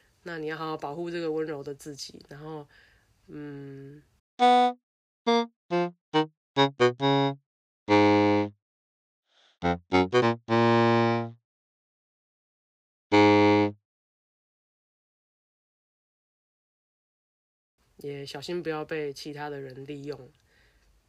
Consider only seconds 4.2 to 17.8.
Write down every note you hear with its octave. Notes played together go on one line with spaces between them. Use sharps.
B3
A#3
F3
D#3
C#3
B2
C#3
G#2
F2
F#2
B2
A#2
A#2
G#2